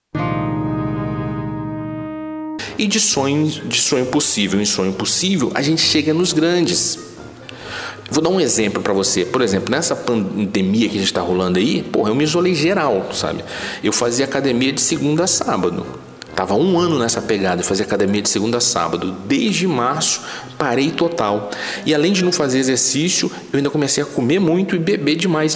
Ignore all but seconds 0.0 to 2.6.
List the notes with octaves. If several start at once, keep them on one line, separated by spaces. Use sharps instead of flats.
C2 A#2 D#3 F3 G#3 D4 D#4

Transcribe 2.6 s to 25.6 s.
E de sonho, de sonho possível em sonho possível, a gente chega nos grandes. Vou dar um exemplo para você. Por exemplo, nessa pandemia que a gente está rolando aí, porra, eu me isolei geral, sabe? Eu fazia academia de segunda a sábado. Tava um ano nessa pegada, fazia academia de segunda a sábado. Desde março, parei total. E além de não fazer exercício, eu ainda comecei a comer muito e beber demais